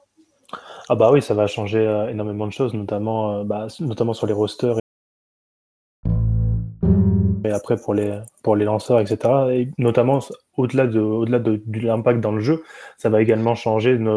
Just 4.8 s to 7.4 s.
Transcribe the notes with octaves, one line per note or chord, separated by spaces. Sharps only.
A1
F2 G#2 F#3 G3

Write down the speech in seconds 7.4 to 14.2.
et après pour les, pour les lanceurs, etc. Et notamment au-delà de, au-delà de, l'impact dans le jeu, ça va également changer